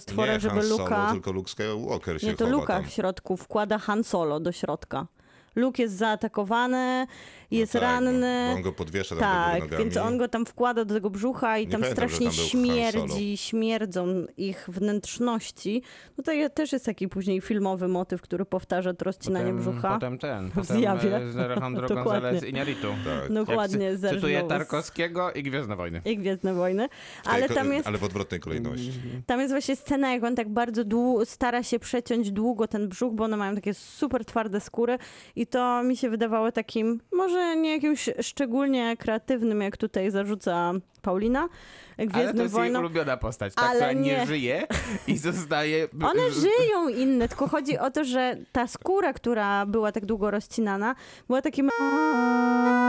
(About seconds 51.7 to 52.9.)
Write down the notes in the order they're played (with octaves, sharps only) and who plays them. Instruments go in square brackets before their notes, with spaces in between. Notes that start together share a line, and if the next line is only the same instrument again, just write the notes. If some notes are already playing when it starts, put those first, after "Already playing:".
Already playing: [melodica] A#4
[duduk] C#4
C#4
D#4
B3
[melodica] B4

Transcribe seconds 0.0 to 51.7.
stwora, nie żeby Han Solo, Luka... tylko Luke Skywalker się Nie, to Luka tam. w środku wkłada Han Solo do środka. Luke jest zaatakowany, jest No tak, ranny. Bo on go podwiesza Tak, więc on go tam wkłada do tego brzucha i Nie tam pamiętam, strasznie tam śmierdzi, śmierdzą ich wnętrzności. No to je- też jest taki później filmowy motyw, który powtarza to rozcinanie brzucha. Potem ten, W potem zjawie. e, z Alejandro Dokładnie. González Iñárritu. Tak. Dokładnie, Jak cy- Cytuję Tarkowskiego i Gwiezdne Wojny. I Gwiezdne Wojny. Ale tam jest, ale w odwrotnej kolejności. tam jest właśnie scena, jak on tak bardzo stara się przeciąć długo ten brzuch, bo one mają takie super twarde skóry i to mi się wydawało takim, może nie jakimś szczególnie kreatywnym, jak tutaj zarzuca Paulina, Ale to jest jej Wojnom. ulubiona postać, ta, Ale która nie. nie. żyje i zostaje... One żyją inne, tylko chodzi o to, że ta skóra, która była tak długo rozcinana, była takim